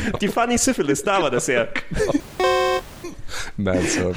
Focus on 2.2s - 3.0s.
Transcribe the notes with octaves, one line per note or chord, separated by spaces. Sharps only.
F#4 C5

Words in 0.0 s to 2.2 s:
Die Funny Syphilis, da war das ja.